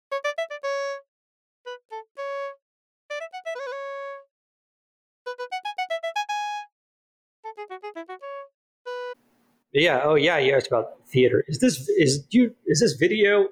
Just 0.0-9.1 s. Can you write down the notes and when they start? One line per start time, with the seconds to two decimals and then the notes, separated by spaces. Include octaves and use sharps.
0.12 C#5
0.24 D5
0.38 E5
0.50 D5
0.63 C#5
1.66 B4
1.92 A4
2.18 C#5
3.10 D5
3.20 E5
3.33 F#5
3.46 E5
3.55 B4
3.59 C#5
3.67 B4
3.72 C#5
5.26 B4
5.39 B4
5.52 F#5
5.65 G#5
5.78 F#5
5.90 E5
6.03 E5
6.16 G#5
6.29 G#5
7.44 A4
7.57 G#4
7.70 F#4
7.83 G#4
7.96 E4
8.09 F#4
8.22 C#5
8.86 B4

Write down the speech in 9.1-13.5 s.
yeah. Oh yeah. You asked about theater. Is this is do you is this video?